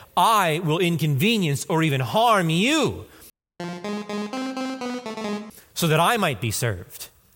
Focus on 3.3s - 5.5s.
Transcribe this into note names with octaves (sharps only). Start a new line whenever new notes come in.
F3
G#3
G#3
C4
C4
B3
A3
A3
G#3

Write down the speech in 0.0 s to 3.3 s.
I will inconvenience or even harm you